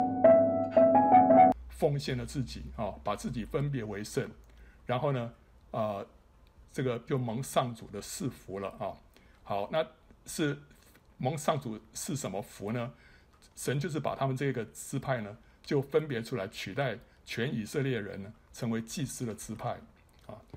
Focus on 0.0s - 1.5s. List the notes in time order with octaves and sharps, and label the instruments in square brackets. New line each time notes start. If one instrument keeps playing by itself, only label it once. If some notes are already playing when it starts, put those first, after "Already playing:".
Already playing: [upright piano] F#5
E5
E5
G#5
F#5
E5
F#5